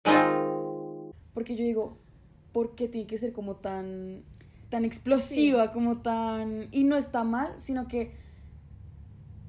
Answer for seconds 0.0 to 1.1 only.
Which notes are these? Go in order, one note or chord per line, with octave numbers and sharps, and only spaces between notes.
D#3 G#3 C4 D#4 F4